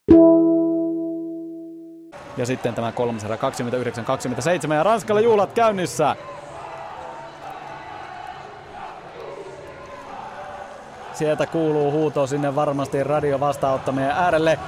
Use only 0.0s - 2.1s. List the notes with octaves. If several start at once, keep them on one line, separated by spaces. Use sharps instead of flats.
E4 G#4